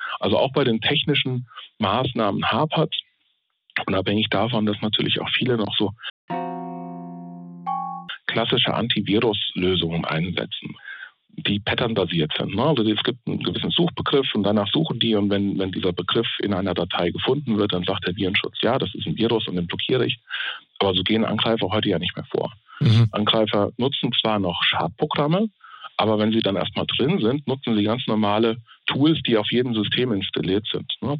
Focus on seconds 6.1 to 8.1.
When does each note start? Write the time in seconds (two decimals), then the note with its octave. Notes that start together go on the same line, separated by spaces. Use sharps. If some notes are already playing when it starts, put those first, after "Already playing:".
6.30 F3 C4 F#4 F5 A#5
7.66 G5 G#5 C#6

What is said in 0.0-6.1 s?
Also auch bei den technischen Maßnahmen hapert unabhängig davon, dass natürlich auch viele noch so